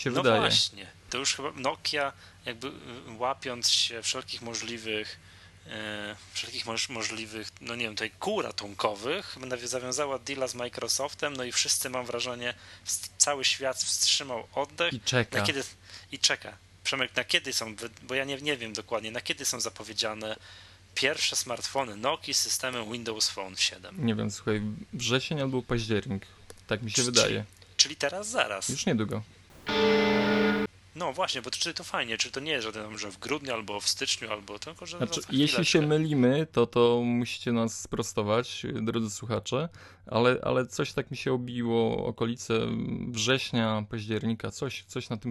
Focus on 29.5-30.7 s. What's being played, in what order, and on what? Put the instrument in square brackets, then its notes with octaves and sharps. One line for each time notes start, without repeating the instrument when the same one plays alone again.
[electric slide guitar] G#3 D4 [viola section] A4